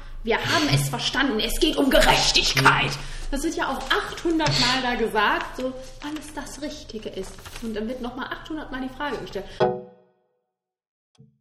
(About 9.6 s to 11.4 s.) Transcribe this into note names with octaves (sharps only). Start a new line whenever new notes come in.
B2 F#3 G#3 B3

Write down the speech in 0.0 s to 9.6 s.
wir haben es verstanden, es geht um Gerechtigkeit. Das wird ja auch 800 Mal da gesagt, so, weil es das Richtige ist. Und dann wird nochmal 800 Mal die Frage gestellt,